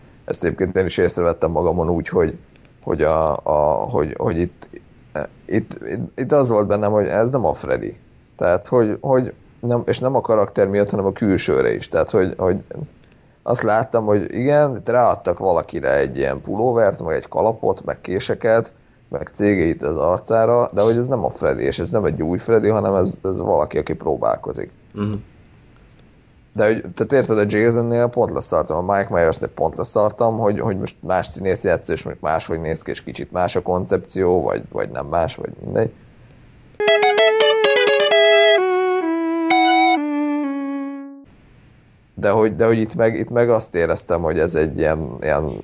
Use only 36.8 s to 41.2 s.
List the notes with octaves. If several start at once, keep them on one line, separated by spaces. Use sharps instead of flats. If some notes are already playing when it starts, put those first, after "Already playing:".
Already playing: G#4
E5
F#5
A4 E5
D5
G#4 C#5
B4
C#5
D5
G#4 E5
F#4
E4
F#5
D4
C#4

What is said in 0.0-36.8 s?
Ezt egyébként én is észrevettem magamon úgy, hogy, hogy, a, a, hogy, hogy itt, itt, itt, itt, az volt bennem, hogy ez nem a Freddy. Tehát, hogy, hogy nem, és nem a karakter miatt, hanem a külsőre is. Tehát, hogy, hogy azt láttam, hogy igen, ráadtak valakire egy ilyen pulóvert, meg egy kalapot, meg késeket, meg cégeit az arcára, de hogy ez nem a Freddy, és ez nem egy új Freddy, hanem ez, ez valaki, aki próbálkozik. Uh-huh. De hogy, tehát érted, a Jasonnél pont leszartam, a Mike Myersnél pont leszartam, hogy, hogy most más színész játsz, és még máshogy néz ki, és kicsit más a koncepció, vagy, vagy nem más, vagy mindegy.